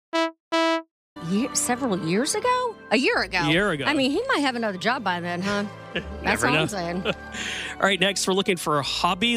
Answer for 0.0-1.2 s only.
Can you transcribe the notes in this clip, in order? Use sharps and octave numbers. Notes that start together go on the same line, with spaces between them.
E4
E4